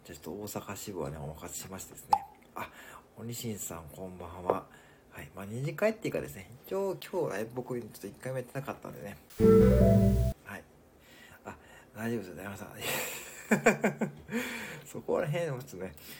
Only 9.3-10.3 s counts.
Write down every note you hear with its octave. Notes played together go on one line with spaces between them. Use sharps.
A2 G3 A4
B1 B4
D5
A2 G3 E5
B1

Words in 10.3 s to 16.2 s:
はい。あ、大丈夫ですよ、山さん。そこら辺もちょっとね、